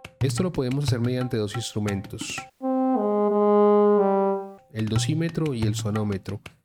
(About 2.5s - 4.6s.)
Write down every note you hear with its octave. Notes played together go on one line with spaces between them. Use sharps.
C4
G#3
G#3
G3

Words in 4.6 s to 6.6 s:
el dosímetro y el sonómetro.